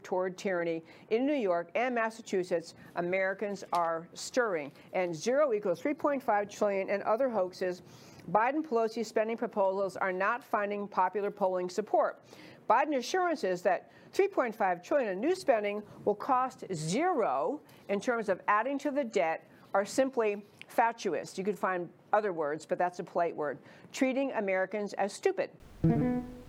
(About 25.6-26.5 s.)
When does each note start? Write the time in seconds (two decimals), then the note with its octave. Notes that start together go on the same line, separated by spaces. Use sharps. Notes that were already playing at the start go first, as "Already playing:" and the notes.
25.84 E3
25.90 A#3
25.95 D3
26.01 B3